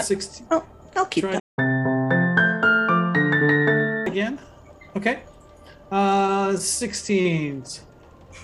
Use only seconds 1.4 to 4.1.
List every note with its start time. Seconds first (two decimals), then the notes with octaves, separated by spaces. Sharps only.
1.58 C3 A6
1.85 C3
2.11 F3 A6
2.37 A3 G6
2.62 A3 F6
2.89 F3 D6
3.15 D3 A#6
3.32 A6
3.41 D3
3.49 A#6
3.67 A3 A6